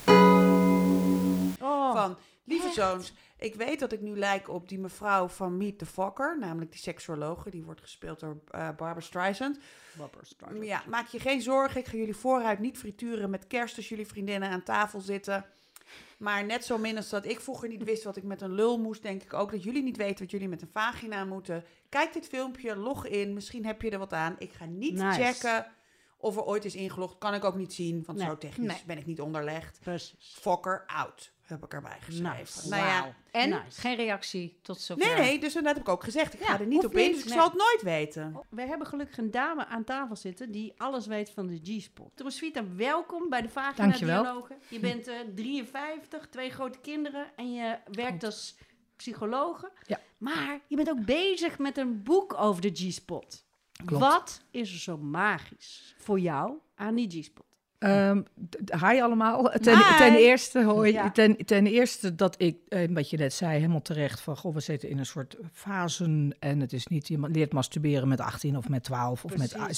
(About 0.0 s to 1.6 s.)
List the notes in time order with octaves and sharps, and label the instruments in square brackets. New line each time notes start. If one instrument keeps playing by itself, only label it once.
[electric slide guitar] F#2 [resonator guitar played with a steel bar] G#4 B4